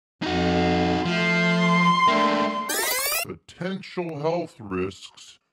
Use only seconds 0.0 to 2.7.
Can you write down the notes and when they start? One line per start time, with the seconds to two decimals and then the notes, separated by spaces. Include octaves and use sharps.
0.22 F2 D#4 F#4
1.05 F3 A3 C6
2.08 A3 A#3 D4 E5 G5